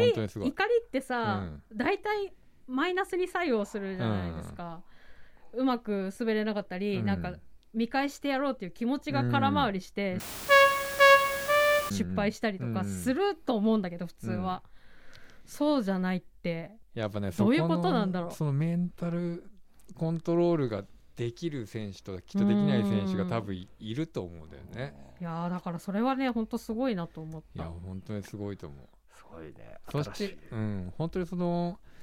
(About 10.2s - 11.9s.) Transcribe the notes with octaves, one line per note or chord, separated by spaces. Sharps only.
C#5
C#5
D5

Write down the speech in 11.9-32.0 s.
失敗したりとかすると思うんだけど普通は、そうじゃないって。やっぱねどういうことなんだろう。そのメンタルコントロールができる選手ときっとできない選手が多分いいると思うんだよね。いやーだからそれはね本当すごいなと思っいやた本当にすごいと思う。すごいね。そ新して、うん、本当にその